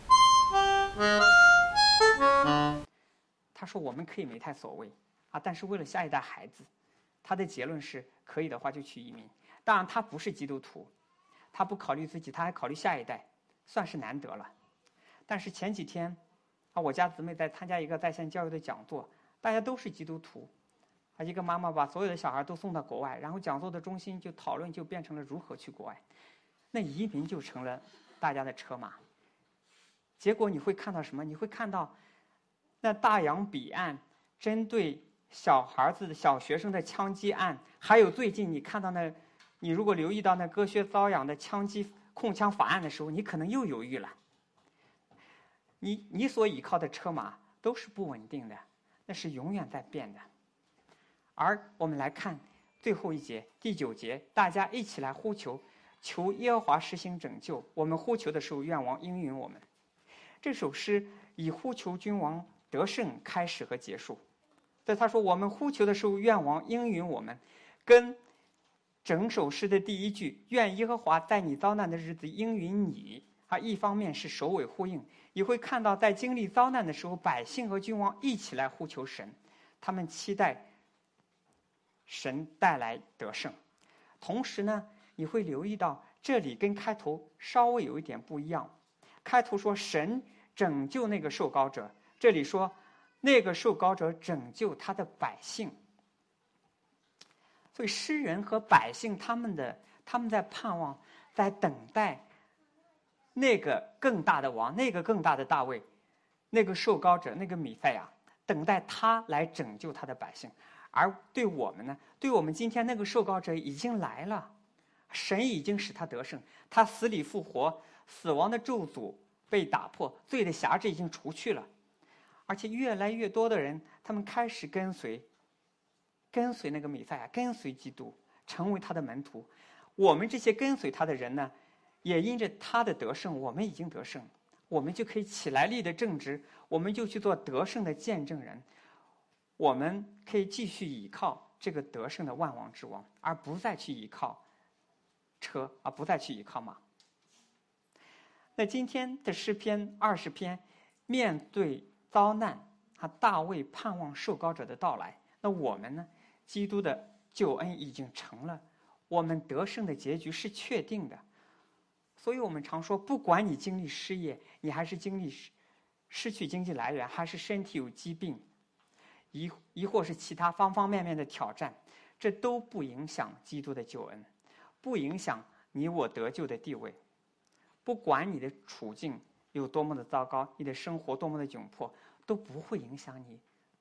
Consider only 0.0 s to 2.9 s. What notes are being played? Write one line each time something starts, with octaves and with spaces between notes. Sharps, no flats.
C6
G4
G#3
F5
G#5
A4
C#4
D3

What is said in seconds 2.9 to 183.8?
他说：“我们可以没太所谓啊，但是为了下一代孩子，他的结论是可以的话就去移民。当然，他不是基督徒，他不考虑自己，他还考虑下一代，算是难得了。但是前几天啊，我家姊妹在参加一个在线教育的讲座，大家都是基督徒。”啊，一个妈妈把所有的小孩都送到国外，然后讲座的中心就讨论就变成了如何去国外，那移民就成了大家的车马。结果你会看到什么？你会看到那大洋彼岸针对小孩子的小学生的枪击案，还有最近你看到那，你如果留意到那割靴遭殃的枪击控枪法案的时候，你可能又犹豫了。你你所依靠的车马都是不稳定的，那是永远在变的。而我们来看最后一节第九节，大家一起来呼求，求耶和华实行拯救。我们呼求的时候，愿王应允我们。这首诗以呼求君王得胜开始和结束。在他说我们呼求的时候，愿王应允我们，跟整首诗的第一句“愿耶和华在你遭难的日子应允你”，啊，一方面是首尾呼应，你会看到在经历遭难的时候，百姓和君王一起来呼求神，他们期待神带来得胜。同时呢，你会留意到这里跟开头稍微有一点不一样。开头说神拯救那个受膏者，这里说那个受膏者拯救他的百姓。所以诗人和百姓他们的他们在盼望，在等待那个更大的王，那个更大的大卫，那个受膏者，那个米赛亚，等待他来拯救他的百姓。而对我们呢？对我们今天那个受膏者已经来了，神已经使他得胜，他死里复活，死亡的咒诅被打破，罪的辖制已经除去了，而且越来越多的人，他们开始跟随，跟随那个弥赛亚，跟随基督，成为他的门徒。我们这些跟随他的人呢，也因着他的得胜，我们已经得胜，我们就可以起来立的正直，我们就去做得胜的见证人。我们可以继续依靠这个得胜的万王之王，而不再去依靠车，而不再去依靠马。那今天的诗篇二十篇，面对遭难，啊，大卫盼望受膏者的到来。那我们呢？基督的救恩已经成了，我们得胜的结局是确定的。所以我们常说，不管你经历失业，你还是经历失失去经济来源，还是身体有疾病。亦亦或是其他方方面面的挑战，这都不影响基督的救恩，不影响你我得救的地位。不管你的处境有多么的糟糕，你的生活多么的窘迫，都不会影响你